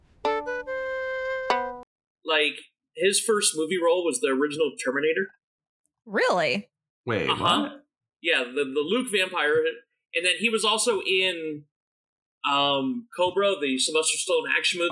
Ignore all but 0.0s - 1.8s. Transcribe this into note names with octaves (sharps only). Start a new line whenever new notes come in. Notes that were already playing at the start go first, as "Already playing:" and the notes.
D4 A4
B4
C5
B3